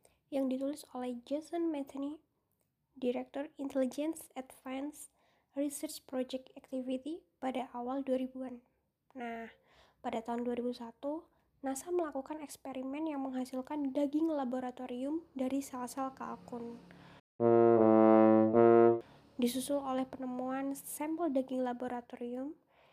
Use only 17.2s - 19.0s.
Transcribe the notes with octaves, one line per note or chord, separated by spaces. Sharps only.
A#2
A2
A#2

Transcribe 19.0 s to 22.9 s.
Disusul oleh penemuan sampel daging laboratorium